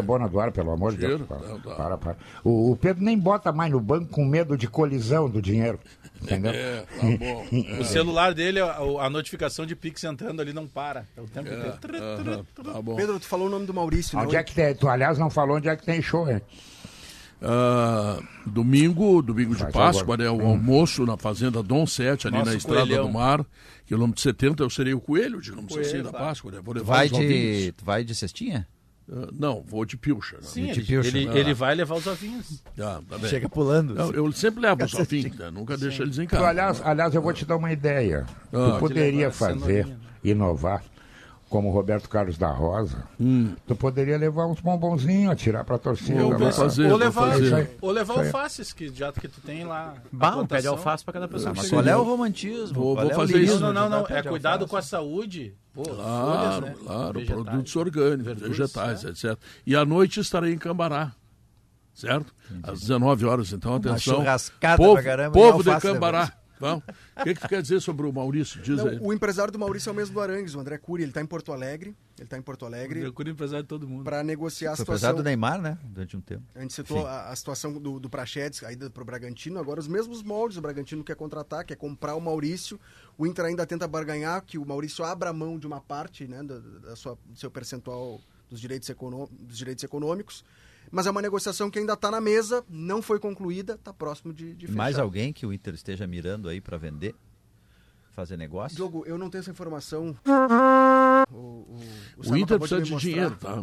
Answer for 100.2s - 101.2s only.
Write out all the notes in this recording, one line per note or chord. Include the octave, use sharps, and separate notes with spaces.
C#4
C4
A#3
C4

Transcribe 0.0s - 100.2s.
o Debona do ar, pelo amor de Deus. Para, não, tá. para, para. O, o, Pedro nem bota mais no banco com medo de colisão do dinheiro. Entendeu? É, tá bom. É. O celular dele, a, a, notificação de Pix entrando ali não para. É o tempo é, inteiro. tá bom. Pedro, tu falou o nome do Maurício. Onde é que tem? Tu, aliás, não falou onde é que tem show, hein? Uh, domingo, domingo de Páscoa, né, o hum. almoço na Fazenda Dom Sete, ali Nosso na Estrada coelhão. do Mar, quilômetro 70, eu serei o coelho, digamos coelho, assim, da Páscoa. Né? Vou levar vai, de, vai de cestinha? Uh, não, vou de pilcha. Não. Sim, de ele, pilcha. Ele, ah. ele, vai levar os ovinhos. Ah, tá Chega pulando. Não, eu sempre levo os ovinhos, né? nunca Sim. deixo eles em casa. aliás, aliás, eu vou te dar uma ideia. Ah. Tu poderia fazer, inovar, como o Roberto Carlos da Rosa, hum. tu poderia levar uns bombonzinhos, atirar pra torcida. Eu vou fazer, ou levar, fazer. Ou levar alfaces, que já que tu tem lá. Bah, pede alface pra cada pessoa. Mas qual é o romantismo? Vou, vou é fazer isso. Não, não, não. É cuidado com a saúde. Pô, claro, folhas, né? claro, vegetais, produtos orgânicos, verduras, vegetais, é. etc. E à noite estarei em Cambará, certo? Às 19 horas, então, atenção. Uma churrascada povo, pra caramba, povo de Cambará. Bom, o que, que tu quer dizer sobre o Maurício? Diz Não, aí. O empresário do Maurício é o mesmo do Arangues, o André Cury. Ele está em Porto Alegre. Ele está em Porto Alegre. O André Cury é empresário de todo mundo. Para negociar a Foi situação. do Neymar, né? Durante um tempo. A gente citou a, a, situação do, do Prachedes, a ida para o Bragantino. Agora, os mesmos moldes. O Bragantino quer contratar, quer comprar o Maurício. O Inter ainda tenta barganhar que o Maurício abra mão de uma parte né, da, da sua, do seu percentual dos direitos, dos direitos econômicos. Mas é uma negociação que ainda está na mesa, não foi concluída, está próximo de, de fechar. Mais alguém que o Inter esteja mirando aí para vender? Fazer negócio? Diogo, eu não tenho essa informação.